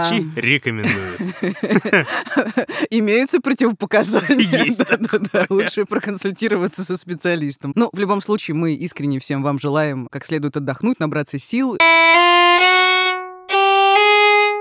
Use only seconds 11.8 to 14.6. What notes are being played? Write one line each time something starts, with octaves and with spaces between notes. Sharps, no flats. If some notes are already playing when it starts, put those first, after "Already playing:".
Already playing: E4
F4
F#4
G4
G#4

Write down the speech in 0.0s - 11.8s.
Врачи рекомендуют. Имеются противопоказания. Есть. Лучше проконсультироваться со специалистом. Ну, в любом случае, мы искренне всем вам желаем как следует отдохнуть, набраться сил.